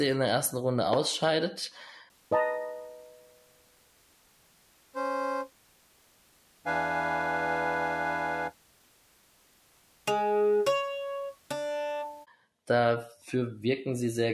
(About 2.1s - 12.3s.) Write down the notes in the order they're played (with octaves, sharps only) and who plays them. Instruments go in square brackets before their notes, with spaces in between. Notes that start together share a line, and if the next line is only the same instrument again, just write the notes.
[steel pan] B4 D#5 A5 A#5
[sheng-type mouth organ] C#4 C5
[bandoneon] E2 E3 D4 B4 F5 G#5
[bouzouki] G#3
C#5
D4